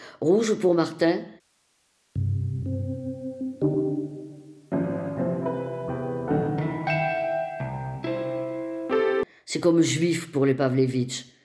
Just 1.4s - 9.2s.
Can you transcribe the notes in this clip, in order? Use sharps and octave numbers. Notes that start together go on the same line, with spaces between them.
G2 C3
C4
D3 D4 D#4 G4
G#1 F3
C3 E3 F3 C4
E4 B4
E2 C3 G5
A#1 D#3 F#3 A4 F#5
D#3 E4
E5 F#5 G5 E7
C2
E4 C5
C4 G4 A4